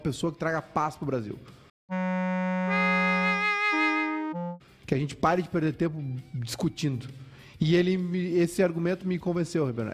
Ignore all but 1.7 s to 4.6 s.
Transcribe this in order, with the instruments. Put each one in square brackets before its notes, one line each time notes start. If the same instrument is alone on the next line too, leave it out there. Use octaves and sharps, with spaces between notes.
[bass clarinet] F#3
[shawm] G#4
[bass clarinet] D#4
F3